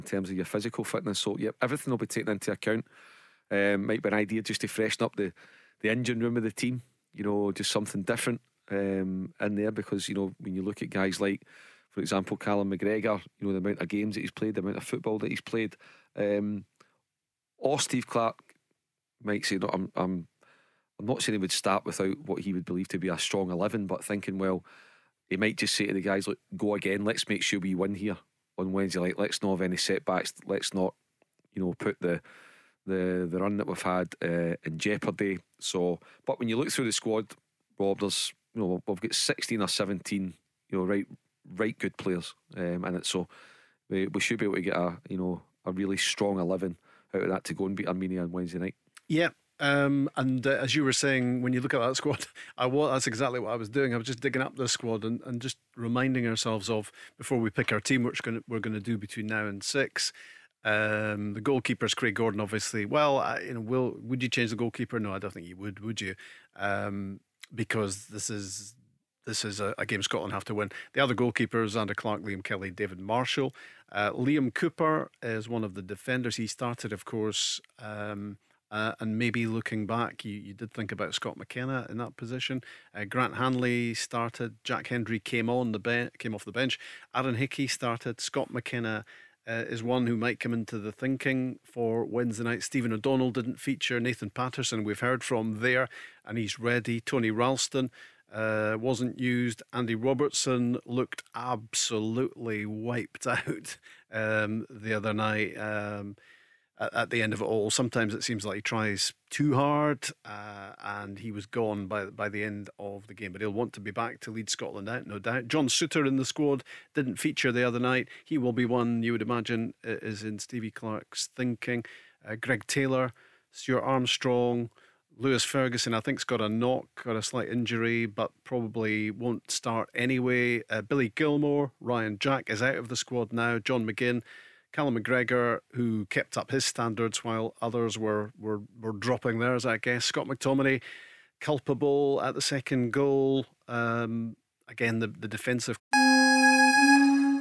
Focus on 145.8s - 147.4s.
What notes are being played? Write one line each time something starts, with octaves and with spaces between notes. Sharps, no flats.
C4 G#5
C#4